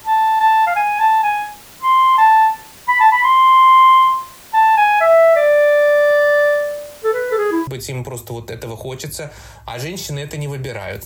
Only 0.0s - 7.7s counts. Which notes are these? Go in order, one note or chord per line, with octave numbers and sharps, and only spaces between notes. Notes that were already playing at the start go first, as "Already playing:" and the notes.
A5
A5
F5
G#5
A5
G#5
C6
A5
B5
A5
B5
C6
A5
G#5
E5
D5
A4
B4
A4
G#4
E4